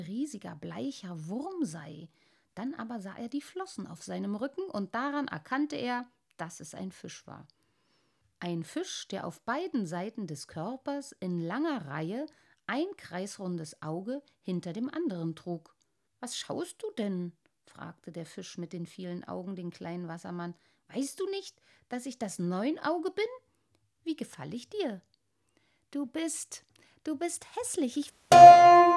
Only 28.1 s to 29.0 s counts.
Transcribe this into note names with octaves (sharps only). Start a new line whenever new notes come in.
F4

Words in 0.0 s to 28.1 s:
riesiger, bleicher Wurm sei. Dann aber sah er die Flossen auf seinem Rücken und daran erkannte er, dass es ein Fisch war. Ein Fisch, der auf beiden Seiten des Körpers in langer Reihe ein kreisrundes Auge hinter dem anderen trug. Was schaust du denn? fragte der Fisch mit den vielen Augen den kleinen Wassermann. Weißt du nicht, dass ich das Neunauge bin? Wie gefall ich dir? Du bist, du bist hässlich, ich